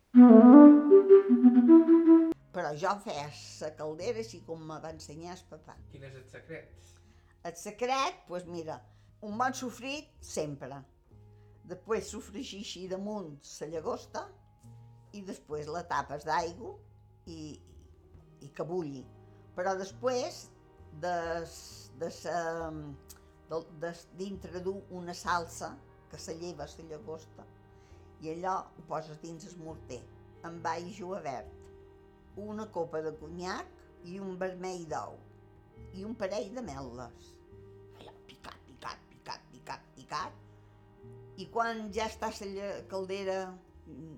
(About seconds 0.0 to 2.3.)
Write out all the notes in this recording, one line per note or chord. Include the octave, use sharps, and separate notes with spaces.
B3
A3
B3
D4
G4
G4
B3
B3
B3
E4
E4
E4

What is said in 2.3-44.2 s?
però jo feia la caldera així com me va ensenyar el papà. Quin és el secret? El secret, doncs pues mira, un bon sofrit sempre Després sofregir així damunt la llagosta i després la tapes d'aigua i, i que bulli. Però després de, de sa, de, de, dintre d'una salsa que se lleva la llagosta i allò ho poses dins el morter amb all verd, una copa de conyac i un vermell d'ou i un parell de meles. Allò picat, picat, picat, picat, picat, i quan ja està la caldera